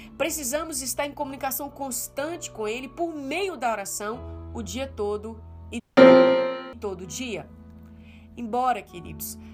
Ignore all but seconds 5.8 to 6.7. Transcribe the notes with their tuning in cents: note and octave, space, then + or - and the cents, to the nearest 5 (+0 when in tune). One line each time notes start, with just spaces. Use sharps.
F3 +0 C4 -5 A#4 +0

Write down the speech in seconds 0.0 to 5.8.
Precisamos estar em comunicação constante com Ele por meio da oração o dia todo e